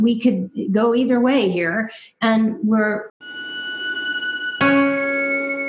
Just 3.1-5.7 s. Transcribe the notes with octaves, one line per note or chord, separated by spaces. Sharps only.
F#6
C#4
C#7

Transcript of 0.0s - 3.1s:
we could go either way here and we're